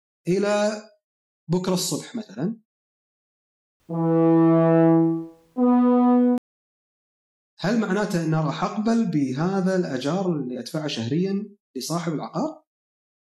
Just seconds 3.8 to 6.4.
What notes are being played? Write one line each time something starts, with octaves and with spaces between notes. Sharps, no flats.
E3
B3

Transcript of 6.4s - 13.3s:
هل معناته أن راح أقبل بهذا الأجار اللي أدفعه شهريا لصاحب العقار؟